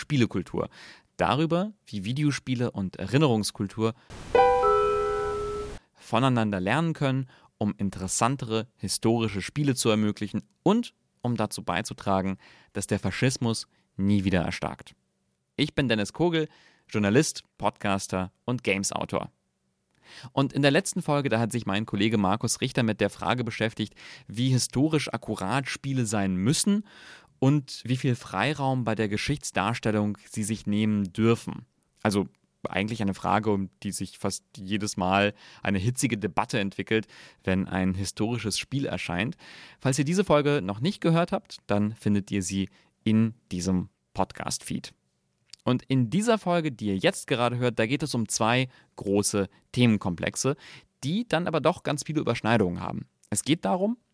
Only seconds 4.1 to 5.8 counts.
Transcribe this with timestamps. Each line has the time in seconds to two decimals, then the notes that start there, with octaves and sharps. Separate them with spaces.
4.35 B4 G5
4.63 G#4 E6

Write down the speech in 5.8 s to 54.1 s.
voneinander lernen können, um interessantere historische Spiele zu ermöglichen und um dazu beizutragen, dass der Faschismus nie wieder erstarkt. Ich bin Dennis Kogel, Journalist, Podcaster und Games-Autor. Und in der letzten Folge, da hat sich mein Kollege Markus Richter mit der Frage beschäftigt, wie historisch akkurat Spiele sein müssen und wie viel Freiraum bei der Geschichtsdarstellung sie sich nehmen dürfen. Also eigentlich eine Frage, um die sich fast jedes Mal eine hitzige Debatte entwickelt, wenn ein historisches Spiel erscheint. Falls ihr diese Folge noch nicht gehört habt, dann findet ihr sie in diesem Podcast-Feed. Und in dieser Folge, die ihr jetzt gerade hört, da geht es um zwei große Themenkomplexe, die dann aber doch ganz viele Überschneidungen haben. Es geht darum,